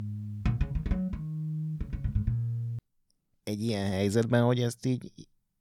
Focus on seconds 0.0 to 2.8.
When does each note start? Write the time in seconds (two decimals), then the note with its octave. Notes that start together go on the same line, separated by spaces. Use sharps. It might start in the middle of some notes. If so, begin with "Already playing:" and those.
Already playing: G#2
0.46 A#2
0.61 C#3
0.75 D#3
0.86 D#3
0.91 F#3
1.13 D#3
1.81 C#3
1.93 C#3
2.04 G#2
2.15 G#2
2.27 A#2